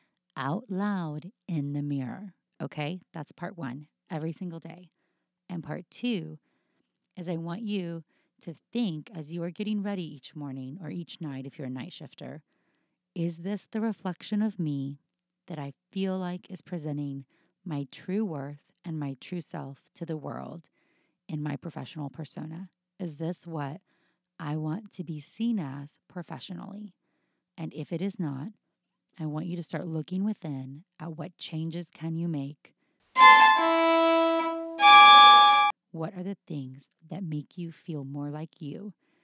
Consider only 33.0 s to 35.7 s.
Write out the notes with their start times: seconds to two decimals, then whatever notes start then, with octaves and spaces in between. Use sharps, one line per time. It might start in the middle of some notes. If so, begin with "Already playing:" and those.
33.17 A5 C6
33.58 E4
34.81 G#5 D6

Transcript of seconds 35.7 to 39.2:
What are the things that make you feel more like you?